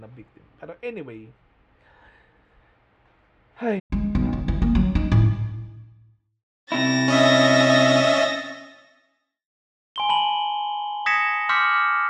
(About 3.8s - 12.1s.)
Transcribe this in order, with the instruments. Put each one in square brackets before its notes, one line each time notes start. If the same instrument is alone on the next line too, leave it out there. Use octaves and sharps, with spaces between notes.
[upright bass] G#3
B1
E3
E3
A#3
F#3
D#4
A2
[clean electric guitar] C3 E4 [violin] A6 A#6
[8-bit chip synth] C#4 D#5 E5
[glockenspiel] G#5 C6 G7
A5 B5 F#7
D#6 G#6 A#6 B6 C#7 E7
C6 D6 F6 G6 B6 C#7